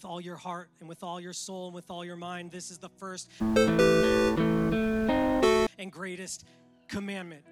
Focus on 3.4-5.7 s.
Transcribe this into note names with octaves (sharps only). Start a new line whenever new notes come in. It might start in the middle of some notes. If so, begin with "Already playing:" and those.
Already playing: A2
A4 C5
E3 A3
G4 B4
A2
E3 A3
A3
C4 D#4
A3 F#4 A4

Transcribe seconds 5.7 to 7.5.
and greatest commandment.